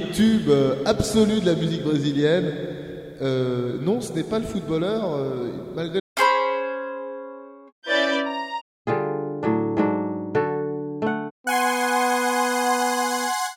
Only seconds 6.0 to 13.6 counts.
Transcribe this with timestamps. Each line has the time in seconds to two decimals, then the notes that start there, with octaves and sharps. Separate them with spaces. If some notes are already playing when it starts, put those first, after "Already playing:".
6.17 C#4 G#4 C5 B5
7.88 C#4 E4 B4 D5 G6 A6
8.25 A#5
8.87 D3 G3 F4 G#4
9.43 A2 F#3 D4
9.77 G#2 F#3 D4
10.35 D3 F#4 A4
11.02 A3 F#5
11.47 B3 F#5 G#5 C6